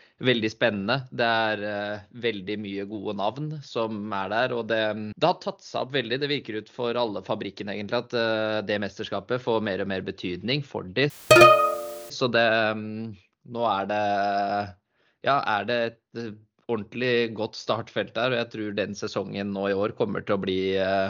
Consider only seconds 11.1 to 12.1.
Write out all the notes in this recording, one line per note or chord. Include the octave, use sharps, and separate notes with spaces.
D#5
F4
D#5